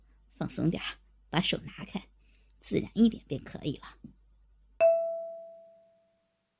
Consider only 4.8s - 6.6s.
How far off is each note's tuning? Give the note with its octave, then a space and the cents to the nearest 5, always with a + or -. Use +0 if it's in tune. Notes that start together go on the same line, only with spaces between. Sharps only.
E5 +15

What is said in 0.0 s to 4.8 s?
放松点，把手拿开，自然一点便可以了。